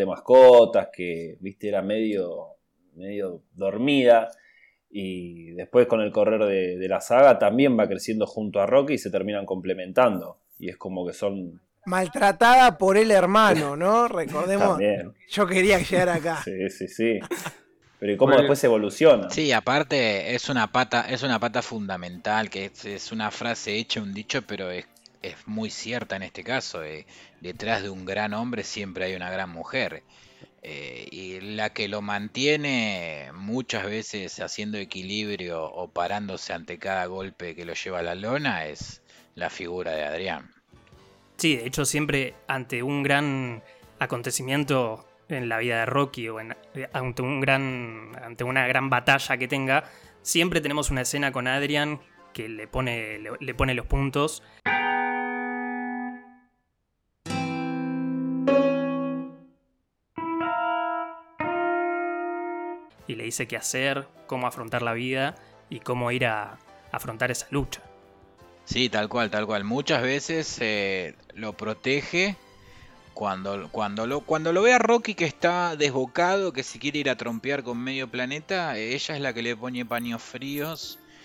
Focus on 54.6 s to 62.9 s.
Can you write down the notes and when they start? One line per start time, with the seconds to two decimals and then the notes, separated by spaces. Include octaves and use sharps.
54.66 B3 G#4 G5 A#5 G6
57.26 E3 C4
58.47 C#4
60.18 E4
60.41 E4 F5 A#5
61.40 D#4 F4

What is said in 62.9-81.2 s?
y le dice qué hacer, cómo afrontar la vida y cómo ir a afrontar esa lucha. Sí, tal cual, tal cual. Muchas veces eh, lo protege cuando, cuando, lo, cuando lo ve a Rocky que está desbocado, que se quiere ir a trompear con medio planeta, ella es la que le pone paños fríos,